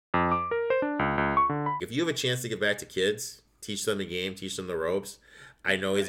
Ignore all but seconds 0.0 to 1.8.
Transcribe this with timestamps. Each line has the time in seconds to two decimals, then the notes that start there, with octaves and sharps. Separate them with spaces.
0.14 F2
0.32 D6
0.51 A#4
0.70 C5
0.82 D4
0.99 C#2
1.18 C#2
1.37 C#6
1.49 D3
1.66 B5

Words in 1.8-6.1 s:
if you have a chance to get back to kids, teach them the game, teach them the ropes. I know he's